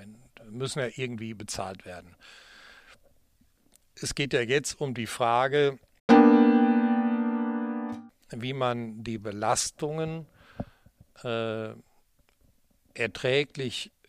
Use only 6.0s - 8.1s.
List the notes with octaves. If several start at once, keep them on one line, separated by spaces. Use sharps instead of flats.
A#3 B3 D4 G5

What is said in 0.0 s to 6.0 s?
müssen ja irgendwie bezahlt werden. Es geht ja jetzt um die Frage,